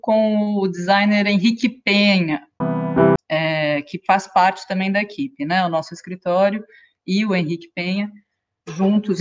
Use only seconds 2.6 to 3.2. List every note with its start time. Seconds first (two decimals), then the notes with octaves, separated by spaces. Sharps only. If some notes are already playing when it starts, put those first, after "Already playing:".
Already playing: C3 E3 G3 B3
2.96 C3 E3 G3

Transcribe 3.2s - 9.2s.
é, que faz parte também da equipe, né? O nosso escritório e o Henrique Penha, juntos,